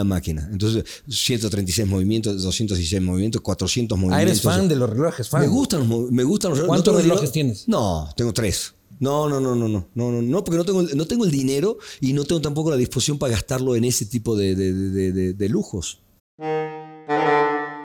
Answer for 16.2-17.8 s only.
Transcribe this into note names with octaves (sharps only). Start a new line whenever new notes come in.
D#3
D3
D#3
D3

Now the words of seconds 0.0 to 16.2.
máquina. Entonces, 136 movimientos, 216 movimientos, 400 movimientos. Ah, eres fan de los relojes, fan. Me gustan los, me gustan los relojes. ¿Cuántos el relojes tienes? No, tengo tres. No, no, no, no, no, no, no, no, porque no tengo, no tengo el dinero y no tengo tampoco la disposición para gastarlo en ese tipo de, de- de- de- lujos,